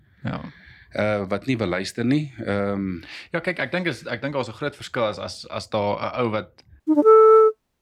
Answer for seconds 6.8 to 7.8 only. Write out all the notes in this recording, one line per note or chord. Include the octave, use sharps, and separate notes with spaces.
D#4
D4
A4